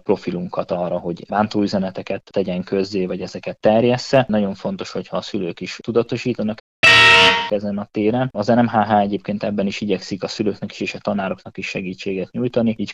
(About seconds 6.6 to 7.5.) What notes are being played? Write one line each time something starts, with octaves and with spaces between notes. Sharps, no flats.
A#4 E5